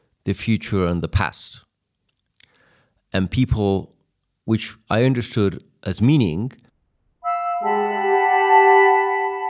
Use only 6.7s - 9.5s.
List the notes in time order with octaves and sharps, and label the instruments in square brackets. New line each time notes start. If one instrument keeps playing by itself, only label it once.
[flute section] F5 B5 E6
[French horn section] G#3 G4 [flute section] F#5 A5 B5
[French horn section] G4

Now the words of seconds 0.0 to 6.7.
the future and the past. And people, which I understood as meaning,